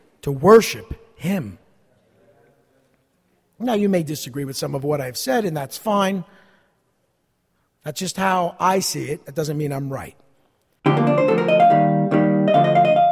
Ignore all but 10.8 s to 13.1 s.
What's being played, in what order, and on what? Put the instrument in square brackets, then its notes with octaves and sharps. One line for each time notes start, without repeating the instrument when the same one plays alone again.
[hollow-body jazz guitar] D2 D3 F3 G4
A#3
D4
C5
D2 D3 F3 A4
A#4
D#5
F5
D#2 D#3 G3
D#2 D#3 G3
D#5
D2 D3 F3 F5
D#5
F5
D#5
F5